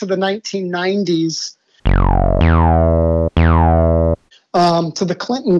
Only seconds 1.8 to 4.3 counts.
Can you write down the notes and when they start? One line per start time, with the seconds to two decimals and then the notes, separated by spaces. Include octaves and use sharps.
1.86 F#1
2.41 E2
3.37 E2